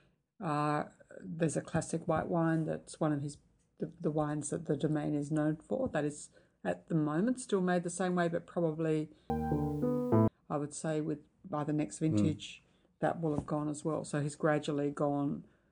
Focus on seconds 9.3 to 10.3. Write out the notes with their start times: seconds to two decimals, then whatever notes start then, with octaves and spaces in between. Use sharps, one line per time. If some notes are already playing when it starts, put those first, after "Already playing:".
Already playing: D#2 G5
9.51 D3
9.82 B3
10.12 A2